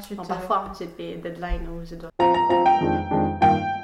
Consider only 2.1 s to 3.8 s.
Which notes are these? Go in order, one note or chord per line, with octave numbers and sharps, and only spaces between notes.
F3 C4 F4 A#5
A#5
F3 C4 F4 A#5
G5
F2 D#3 G#3 D4
F2 D#3 G#3 D4
G2 D#3 A#3 F4 G5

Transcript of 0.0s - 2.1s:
tu te... Parfois, j'ai des deadlines où je dois